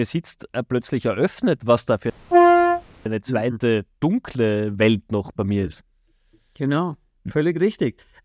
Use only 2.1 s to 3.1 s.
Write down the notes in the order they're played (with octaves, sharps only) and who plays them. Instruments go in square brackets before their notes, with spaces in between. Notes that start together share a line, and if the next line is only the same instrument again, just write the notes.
[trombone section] F4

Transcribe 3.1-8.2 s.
eine zweite dunkle Welt noch bei mir ist. Genau, völlig richtig.